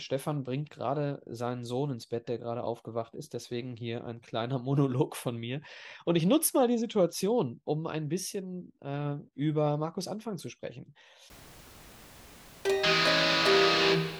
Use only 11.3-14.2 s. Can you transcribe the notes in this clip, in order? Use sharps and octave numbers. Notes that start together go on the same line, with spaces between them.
G4 D#5
E3 G#3
C#4 D#5
G3 A#3 D#4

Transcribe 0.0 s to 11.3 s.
Stefan bringt gerade seinen Sohn ins Bett, der gerade aufgewacht ist. Deswegen hier ein kleiner Monolog von mir. Und ich nutze mal die Situation, um ein bisschen äh, über Markus Anfang zu sprechen.